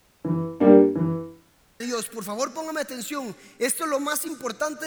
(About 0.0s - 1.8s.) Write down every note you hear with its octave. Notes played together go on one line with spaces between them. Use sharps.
E3
G3 A#3 D4
E3